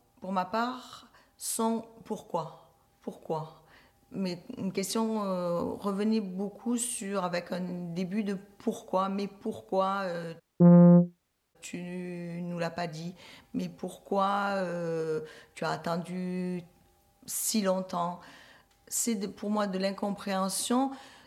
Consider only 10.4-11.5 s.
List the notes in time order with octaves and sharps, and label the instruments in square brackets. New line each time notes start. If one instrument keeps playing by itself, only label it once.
[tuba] F3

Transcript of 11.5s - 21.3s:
tu nous l'as pas dit, mais pourquoi euh, tu as attendu si longtemps? C'est pour moi de l'incompréhension,